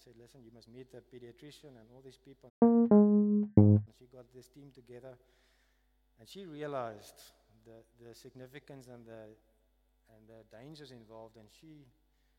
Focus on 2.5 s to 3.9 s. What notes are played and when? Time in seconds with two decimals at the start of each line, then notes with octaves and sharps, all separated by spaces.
2.62 A#3
2.91 G#3
3.57 G#2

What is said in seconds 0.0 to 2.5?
said, listen, you must meet the pediatrician and all these people.